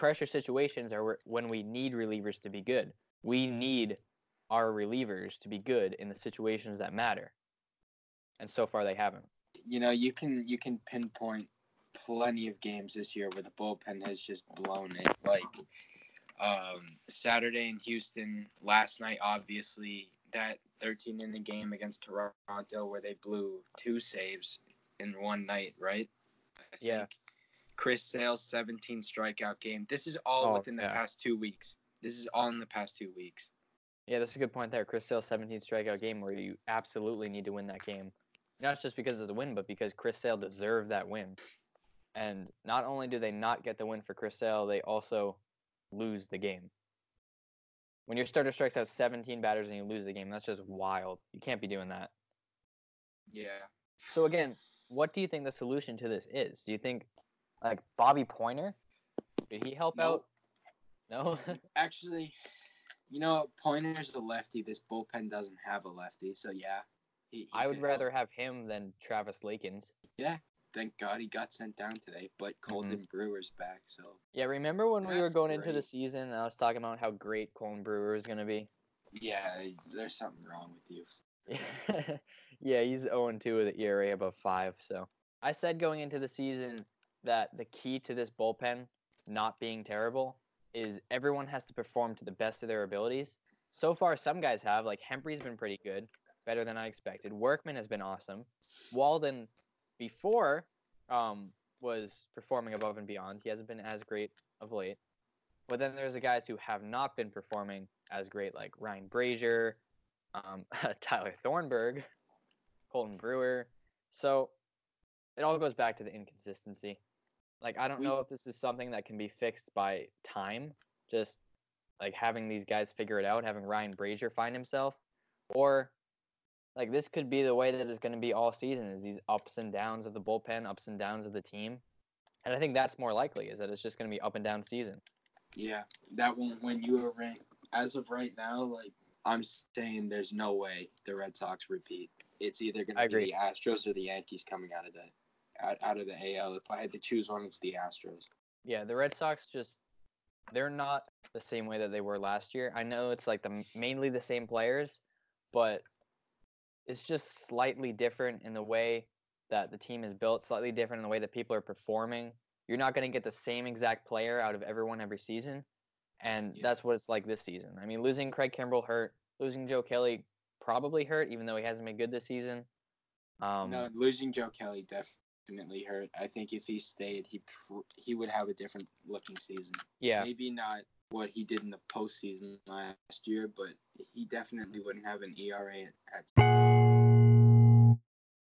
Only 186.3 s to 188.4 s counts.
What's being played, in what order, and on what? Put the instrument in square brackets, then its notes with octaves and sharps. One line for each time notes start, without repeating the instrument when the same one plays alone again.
[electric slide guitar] A#2 G#4 F#5